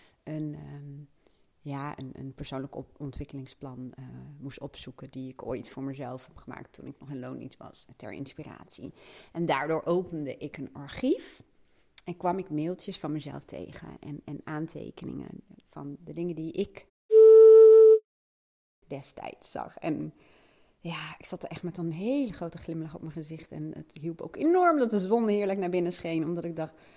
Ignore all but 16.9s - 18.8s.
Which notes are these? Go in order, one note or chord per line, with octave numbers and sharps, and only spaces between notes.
A4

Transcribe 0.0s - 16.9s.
een, um, ja, een, een persoonlijk op ontwikkelingsplan uh, moest opzoeken. Die ik ooit voor mezelf heb gemaakt toen ik nog in loondienst was, ter inspiratie. En daardoor opende ik een archief. En kwam ik mailtjes van mezelf tegen en, en aantekeningen van de dingen die ik